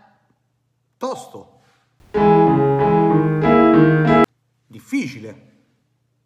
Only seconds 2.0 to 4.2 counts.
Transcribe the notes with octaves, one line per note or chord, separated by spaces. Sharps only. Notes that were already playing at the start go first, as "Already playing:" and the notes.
E3 G#3
C#3
E3 G#3
D#3
A#3 E4 G#4
D#3
A#3 E4 G#4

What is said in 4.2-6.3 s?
difficile.